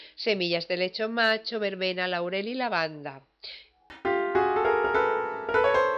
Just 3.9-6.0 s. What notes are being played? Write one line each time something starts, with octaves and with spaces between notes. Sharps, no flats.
F4 G4
F#4 G#4
A4
G#4 A#4
A#4
A4 B4
A#4
A4 B4
C#5
C5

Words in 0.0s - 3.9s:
Semillas de lecho macho, verbena, laurel y lavanda.